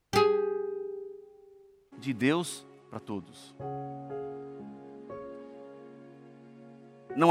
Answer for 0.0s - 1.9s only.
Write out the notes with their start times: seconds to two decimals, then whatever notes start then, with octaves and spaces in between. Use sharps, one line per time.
0.13 G4 G#4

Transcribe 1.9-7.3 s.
de Deus para todos. Não